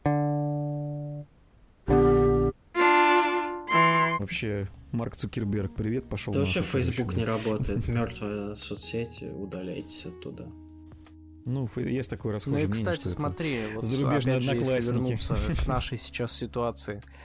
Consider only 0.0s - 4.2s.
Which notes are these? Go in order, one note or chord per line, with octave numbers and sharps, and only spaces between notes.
D3
A#1 D3 B3 G4
D4 F4
E3 C6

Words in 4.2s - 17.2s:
вообще, Марк Цукерберг, привет, пошел. Да вообще Facebook не работает. Мертвая соцсеть, удаляйтесь оттуда. Ну, есть такое Ну расхожее и, мнение, кстати, смотри, вот зарубежные опять же, если одноклассники. вернуться к нашей сейчас ситуации.